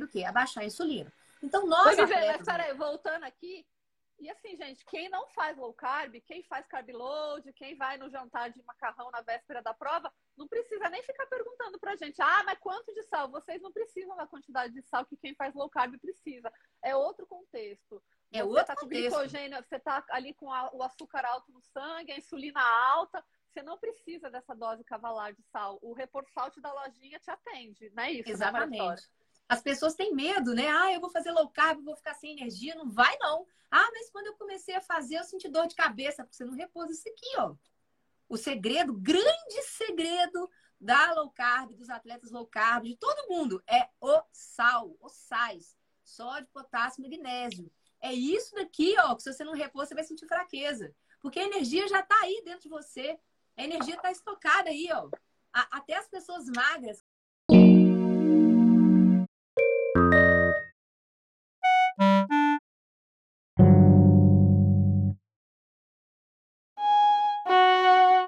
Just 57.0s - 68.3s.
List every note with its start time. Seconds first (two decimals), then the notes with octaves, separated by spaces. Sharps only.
57.49 F#3 A#3 D#4
59.57 A#4 C5 C#5 D7
59.95 F2 D#6 G6
60.12 D5 D#5 A#6
61.64 F#5
62.00 G3
62.31 D4
63.59 G2 D3 F3 F#3
66.80 G#5
67.47 F#4 F#5